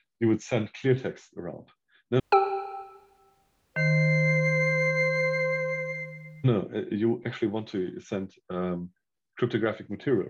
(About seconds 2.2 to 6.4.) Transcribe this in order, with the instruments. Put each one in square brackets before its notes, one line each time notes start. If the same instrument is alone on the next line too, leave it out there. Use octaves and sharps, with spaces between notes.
[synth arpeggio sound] G4 G5 E6
[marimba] D#3 [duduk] C5 [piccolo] C7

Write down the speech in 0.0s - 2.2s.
you would send clear text around. No,